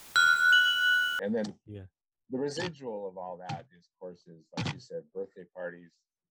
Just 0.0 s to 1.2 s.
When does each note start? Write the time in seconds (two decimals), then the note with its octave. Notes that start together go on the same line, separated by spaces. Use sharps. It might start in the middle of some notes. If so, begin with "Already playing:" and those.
0.16 F6 F#6
0.53 F#7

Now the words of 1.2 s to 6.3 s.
And then yeah, the residual of all that is, of course, is like you said, birthday parties,